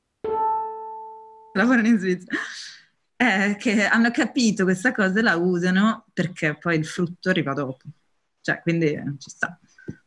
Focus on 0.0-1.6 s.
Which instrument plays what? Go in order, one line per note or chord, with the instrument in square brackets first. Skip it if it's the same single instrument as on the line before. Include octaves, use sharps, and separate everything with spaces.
[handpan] A4